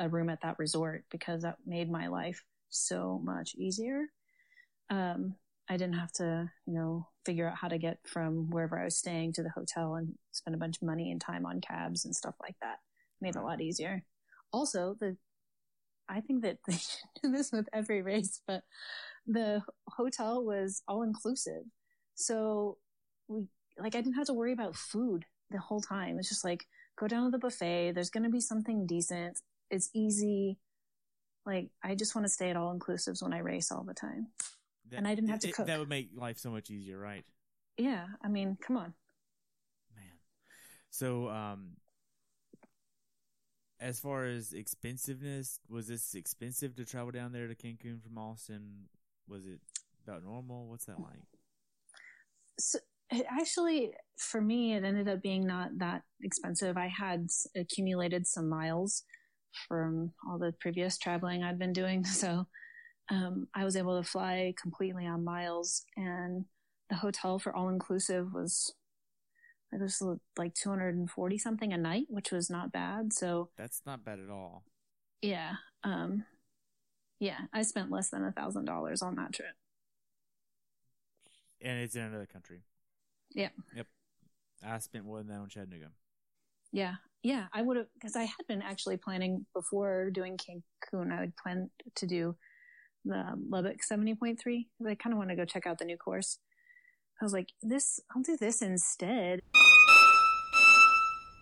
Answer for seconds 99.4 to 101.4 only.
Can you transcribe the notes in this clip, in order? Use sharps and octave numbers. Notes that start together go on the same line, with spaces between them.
D#6
E6
E6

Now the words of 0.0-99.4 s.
a room at that resort because that made my life so much easier. Um, I didn't have to, you know, figure out how to get from wherever I was staying to the hotel and spend a bunch of money and time on cabs and stuff like that. Made it a lot easier. Also, the I think that they should do this with every race, but the hotel was all inclusive. So we like I didn't have to worry about food the whole time. It's just like, go down to the buffet. There's going to be something decent. It's easy. Like, I just want to stay at all inclusives when I race all the time. That, And I didn't have to it- cook. That would make life so much easier, right? Yeah. I mean, come on. Man. So, um, as far as expensiveness, was this expensive to travel down there to Cancun from Austin? Was it about normal? What's that like? So it actually, for me, it ended up being not that expensive. I had accumulated some miles from all the previous traveling I'd been doing. So, um, I was able to fly completely on miles and the hotel for all inclusive was, it was like 240 something a night, which was not bad. So That's not bad at all. yeah, um, yeah, I spent less than a thousand dollars on that trip. And it's in another country. Yeah. Yep. I spent more than that on Chattanooga. Yeah. Yeah. I would have, because I had been actually planning before doing Cancun, I would plan to do the Lubbock 70.3 because I kind of want to go check out the new course. I was like, this, I'll do this instead